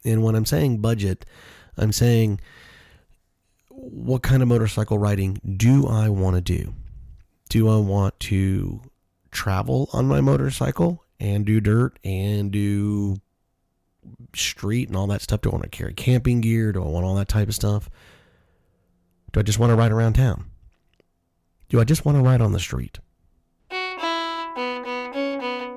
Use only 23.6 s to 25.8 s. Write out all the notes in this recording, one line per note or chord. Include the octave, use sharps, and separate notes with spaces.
F#4
E4
B3
B3
C#4
B3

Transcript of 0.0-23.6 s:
And when I'm saying budget, I'm saying what kind of motorcycle riding do I want to do? Do I want to travel on my motorcycle and do dirt and do street and all that stuff? Do I want to carry camping gear? Do I want all that type of stuff? Do I just want to ride around town? Do I just want to ride on the street?